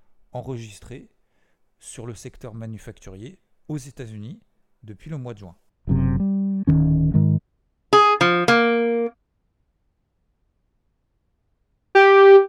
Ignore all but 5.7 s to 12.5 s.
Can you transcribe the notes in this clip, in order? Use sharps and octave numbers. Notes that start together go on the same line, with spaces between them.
F#1 F#2 C3
G3
D1 E2 D#3 C#4
G#2 D#3 G#3
G#4
F3
A#3
G4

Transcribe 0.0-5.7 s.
enregistrée sur le secteur manufacturier aux États-Unis depuis le mois de juin.